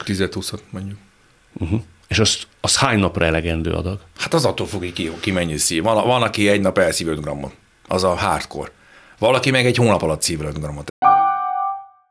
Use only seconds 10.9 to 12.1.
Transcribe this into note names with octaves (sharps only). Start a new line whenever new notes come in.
F#5 G5 D6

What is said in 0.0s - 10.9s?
10-20 mondjuk. Uh-huh. És az, az hány napra elegendő adag? Hát az attól függ, ki, ki mennyi szív. Van, van, aki egy nap elszív 5 grammot. Az a hardcore. Valaki meg egy hónap alatt szív 5 grammot.